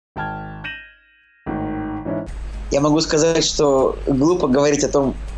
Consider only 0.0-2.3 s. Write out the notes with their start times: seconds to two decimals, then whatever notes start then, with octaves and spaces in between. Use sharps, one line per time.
0.16 G#1 G5 A5 F6 G#6
0.64 G6 A#6 D#7 E7 F#7
1.46 G#1 A2 D#3
2.05 G#2 E3 C#4 D4 E4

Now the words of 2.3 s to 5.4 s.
Я могу сказать, что глупо говорить о том,